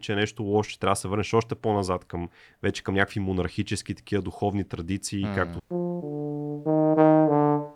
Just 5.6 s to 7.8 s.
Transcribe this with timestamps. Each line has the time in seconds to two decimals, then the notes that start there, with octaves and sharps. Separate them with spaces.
5.71 F3
6.02 D3
6.66 D#3
6.97 D#3
7.28 D3